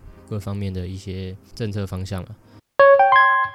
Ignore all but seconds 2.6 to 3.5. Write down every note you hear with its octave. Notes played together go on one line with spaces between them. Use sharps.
C#5
G5
C6 G#6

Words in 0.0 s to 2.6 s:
各方面的一些政策方向了。